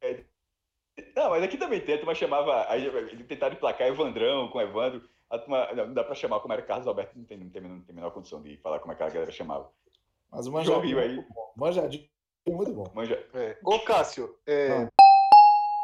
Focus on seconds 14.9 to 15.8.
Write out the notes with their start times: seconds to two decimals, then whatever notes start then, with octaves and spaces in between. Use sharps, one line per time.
14.99 G5
15.32 G#5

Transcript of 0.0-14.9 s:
Não, mas aqui também tem, a turma chamava. Aí ele tentaram emplacar Evandrão com Evandro. Turma, não, dá pra chamar como era Carlos Alberto, não tem, não tem, não tem a menor condição de falar como é que a galera chamava. Mas o Manjadinho Rio é muito bom. Manjadinho é muito bom. Manja. É. Ô, Cássio, é, Ah.